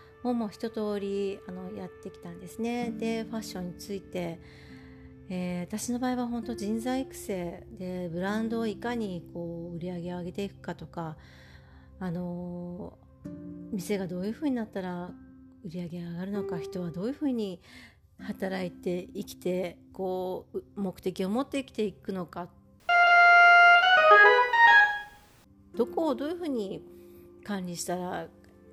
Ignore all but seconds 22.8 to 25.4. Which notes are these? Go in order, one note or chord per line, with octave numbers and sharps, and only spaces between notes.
F5
F5
F#5
D#5
G#4
B4
A#5
G#5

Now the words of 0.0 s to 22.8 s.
をもう一通りあのやってきたんですね。でファッションについて、えー、私の場合は本当人材育成でブランドをいかにこう売り上げを上げていくかとかあの店がどういうふうになったら売り上げが上がるのか人はどういうふうに働いて生きてこう目的を持って生きていくのか